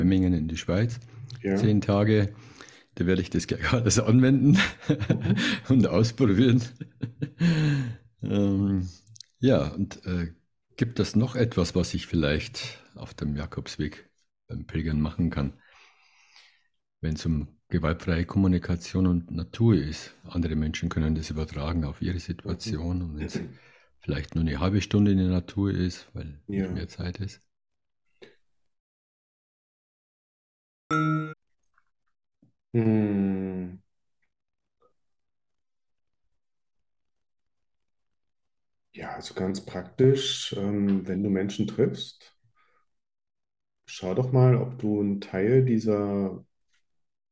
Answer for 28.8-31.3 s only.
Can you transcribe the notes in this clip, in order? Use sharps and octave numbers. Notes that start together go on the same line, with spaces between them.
D#3 E6 F6